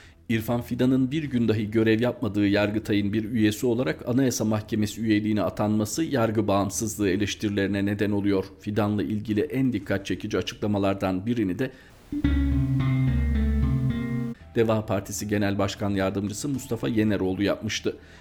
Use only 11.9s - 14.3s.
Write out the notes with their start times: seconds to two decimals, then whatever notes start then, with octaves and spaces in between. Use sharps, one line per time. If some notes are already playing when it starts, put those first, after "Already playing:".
12.12 D4
12.24 C#2 C#4
12.51 C3
12.79 C3 C4
13.07 C#2 A#3
13.34 C#2 A3
13.62 C3
13.90 C3 A#3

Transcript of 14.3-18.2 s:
Deva Partisi Genel Başkan Yardımcısı Mustafa Yeneroğlu yapmıştı.